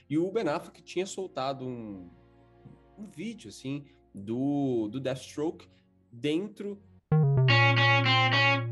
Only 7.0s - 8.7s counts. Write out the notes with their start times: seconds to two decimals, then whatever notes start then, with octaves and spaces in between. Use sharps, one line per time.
7.12 D#3
7.23 C#3
7.37 C3
7.49 A#2 C#4
7.78 C#4
8.06 C4
8.33 C#4